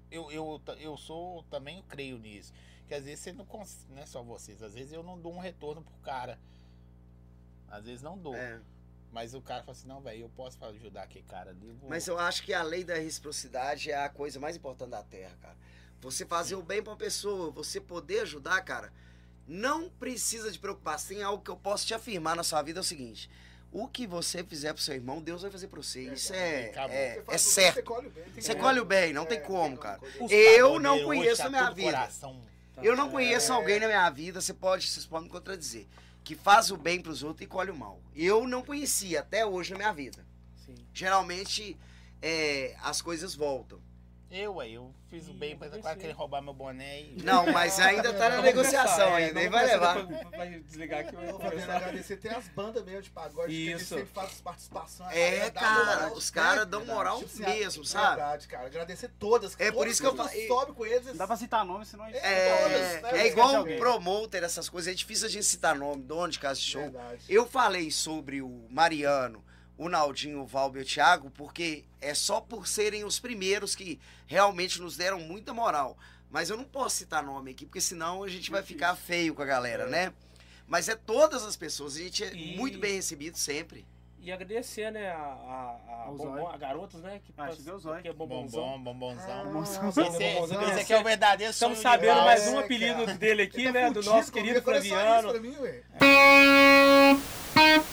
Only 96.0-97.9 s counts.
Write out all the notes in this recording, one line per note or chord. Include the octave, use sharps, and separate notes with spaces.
C#4
D#4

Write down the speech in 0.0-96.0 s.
eu, eu, eu sou também eu creio nisso. Que às vezes você não cons... não é só vocês, às vezes eu não dou um retorno pro cara. Às vezes não dou. É, Mas o cara falou assim, não, velho, eu posso ajudar aquele cara ali. vou- Mas eu acho que a lei da reciprocidade é a coisa mais importante da Terra, cara. Você fazer o bem pra uma pessoa, você poder ajudar, cara, não precisa de preocupar. Tem algo que eu posso te afirmar na sua vida é o seguinte: o que você fizer pro seu irmão, Deus vai fazer pra você. Isso é, Acabou. é, Você é bem, Você certo. colhe o bem. tem Você colhe o bem, não É, tem como, como cara. Eu não conheço tá a minha tudo vida. Coração. Tá. Eu não conheço alguém na minha vida, você pode, vocês podem me contradizer, que faz o bem pros outros e colhe o mal. Eu não conhecia até hoje na minha vida. Sim. Geralmente é, as coisas voltam. Eu, aí, eu fiz o bem, mas o cara ser. querer roubar meu boné e... Não, mas ainda tá na negociação é, ainda, aí vamos vai levar. Vai desligar aqui, vai Eu vou agradecer. Tem as bandas mesmo de pagode que eles Isso. sempre fazem participações. É, cara, moral, os né? caras dão moral Tipo assim, mesmo, é sabe? Verdade, cara. Agradecer todas. É por isso que eu falei- sobe com eles. Não dá pra citar nome, senão a gente... É, todas, né? é igual alguém. promoter, essas coisas. É difícil a gente citar nome, dono de casa de show. Verdade. Eu falei sobre o Mariano, o Naldinho, o Valber e o Thiago, porque é só por serem os primeiros que realmente nos deram muita moral. Mas eu não posso citar nome aqui, porque senão a gente vai ficar feio com a galera, né? Mas é todas as pessoas, a gente é E- muito bem recebido sempre. E agradecer, né, a, a, bombom, a garotas, né? Que, Ah, acho que deu Zóio. que é bombonzão. Bombom, bombonzão. Ah, Esse, é, bombonzão. esse aqui é o verdadeiro Estamos de sabendo mais É, um apelido cara. dele aqui, tá né? Do nosso querido isso Flaviano. pra mim. É